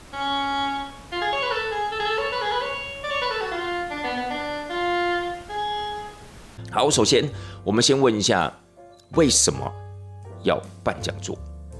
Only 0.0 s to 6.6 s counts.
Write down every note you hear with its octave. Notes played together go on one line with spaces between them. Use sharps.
C#4
F4
G#4
C#5
B4
A4
G#4
A4
G#4
A4
C#5
B4
G#4
B4
C#5
D5
C#5
B4
A4
F#4
F4
D4
B3
B3
D4
F4
G#4